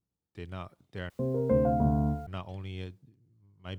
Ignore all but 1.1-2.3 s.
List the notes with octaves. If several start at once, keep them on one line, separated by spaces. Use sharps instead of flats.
C3 C5
A#4
D2 C5
F5
D2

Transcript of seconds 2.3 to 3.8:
not only a, might